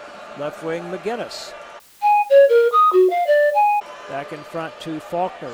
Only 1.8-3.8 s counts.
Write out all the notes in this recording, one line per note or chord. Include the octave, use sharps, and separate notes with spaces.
G#5
C#5
A#4
D#6
F#4
F5
D5
G#5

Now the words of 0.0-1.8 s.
Left wing McGinnis.